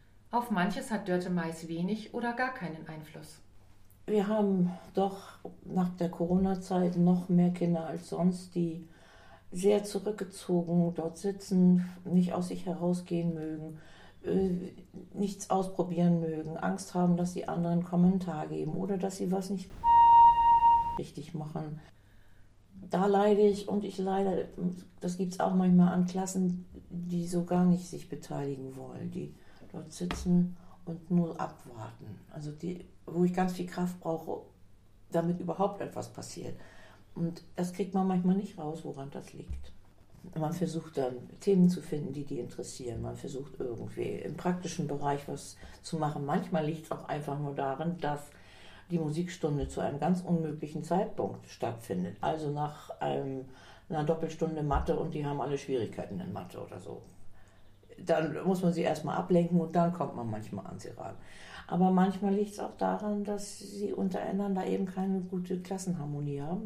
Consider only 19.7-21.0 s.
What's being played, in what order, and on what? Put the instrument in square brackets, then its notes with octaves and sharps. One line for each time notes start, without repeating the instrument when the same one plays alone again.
[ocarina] A#5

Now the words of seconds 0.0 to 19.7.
Auf manches hat Dörte Mais wenig oder gar keinen Einfluss. Wir haben doch nach der Corona-Zeit noch mehr Kinder als sonst, die sehr zurückgezogen dort sitzen, nicht aus sich herausgehen mögen, äh, nichts ausprobieren mögen, Angst haben, dass die anderen Kommentar geben oder dass sie was nicht